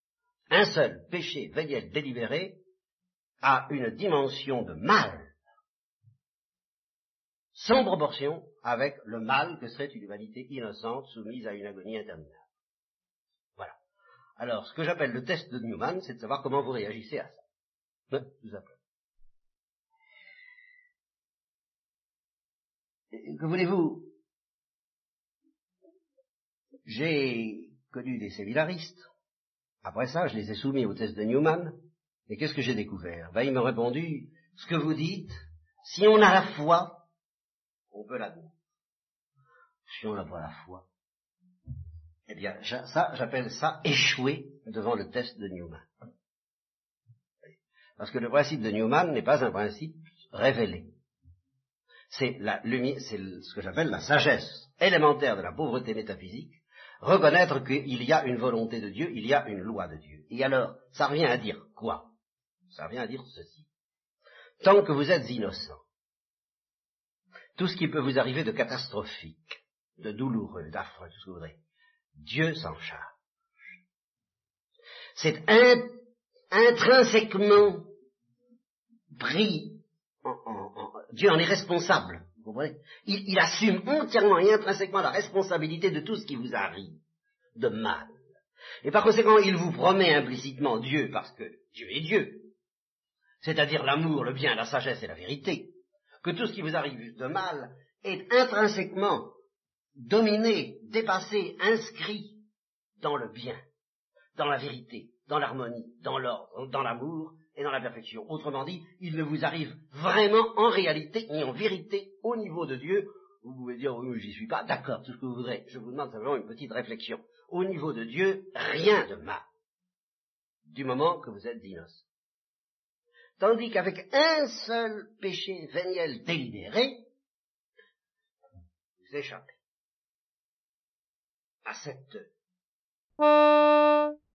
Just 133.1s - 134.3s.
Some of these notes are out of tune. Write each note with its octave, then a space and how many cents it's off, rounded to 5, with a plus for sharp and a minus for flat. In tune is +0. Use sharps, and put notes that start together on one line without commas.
D4 +30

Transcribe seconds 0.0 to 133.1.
un seul péché véniel délibéré a une dimension de mal sans proportion avec le mal que serait une humanité innocente soumise à une agonie interminable. Voilà. Alors, ce que j'appelle le test de Newman, c'est de savoir comment vous réagissez à ça. Tout simplement. Que voulez-vous? J'ai connu des séminaristes après ça, je les ai soumis au test de Newman, et qu'est-ce que j'ai découvert? Ben, ils m'ont répondu, ce que vous dites, si on a la foi, on peut l'admettre. Si on n'a pas la foi, eh bien, ça, j'appelle ça échouer devant le test de Newman. Parce que le principe de Newman n'est pas un principe révélé. C'est ce que j'appelle la sagesse élémentaire de la pauvreté métaphysique, reconnaître qu'il y a une volonté de Dieu, il y a une loi de Dieu. Et alors, ça revient à dire quoi? Ça revient à dire ceci. Tant que vous êtes innocent, tout ce qui peut vous arriver de catastrophique de douloureux, d'affreux, tout ce que vous voudrez. Dieu s'en charge. C'est intrinsèquement pris, Dieu en est responsable, vous comprenez? Il, il assume entièrement et intrinsèquement la responsabilité de tout ce qui vous arrive, de mal. Et par conséquent, il vous promet implicitement Dieu, parce que Dieu est Dieu, c'est-à-dire l'amour, le bien, la sagesse et la vérité, que tout ce qui vous arrive de mal est intrinsèquement dominé, dépassé, inscrit dans le bien, dans la vérité, dans l'harmonie, dans l'ordre, dans l'amour et dans la perfection. Autrement dit, il ne vous arrive vraiment en réalité ni en vérité au niveau de Dieu. Vous pouvez dire, oui, j'y suis pas, d'accord, tout ce que vous voudrez. Je vous demande simplement une petite réflexion. Au niveau de Dieu, rien de mal. Du moment que vous êtes innocent. Tandis qu'avec un seul péché véniel délibéré, vous échappez à cette